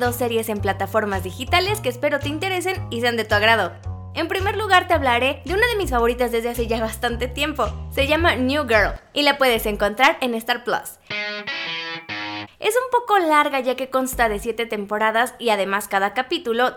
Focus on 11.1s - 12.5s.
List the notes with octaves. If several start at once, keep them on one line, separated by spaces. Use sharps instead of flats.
G#3
C#4 E4
E3
G#2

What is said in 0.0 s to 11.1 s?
dos series en plataformas digitales que espero te interesen y sean de tu agrado. En primer lugar te hablaré de una de mis favoritas desde hace ya bastante tiempo. Se llama New Girl y la puedes encontrar en Star Plus.